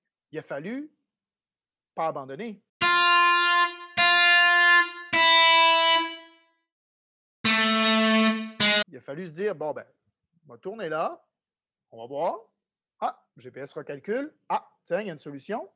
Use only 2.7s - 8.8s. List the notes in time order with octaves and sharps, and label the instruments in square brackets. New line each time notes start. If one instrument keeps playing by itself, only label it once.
[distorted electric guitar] F4
F4
E4
A3
G#3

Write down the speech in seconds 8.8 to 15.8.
Il a fallu se dire, bon, ben, on va tourner là, on va voir. Ah, GPS recalcule. Ah, tiens, il y a une solution.